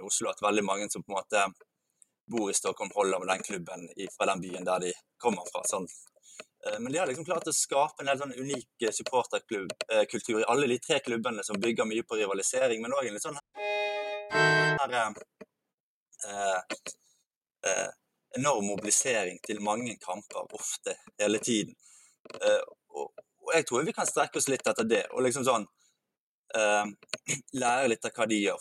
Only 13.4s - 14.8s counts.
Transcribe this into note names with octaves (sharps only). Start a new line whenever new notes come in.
G#4 D#5
D#3 F#4 A4 E5 C6 G6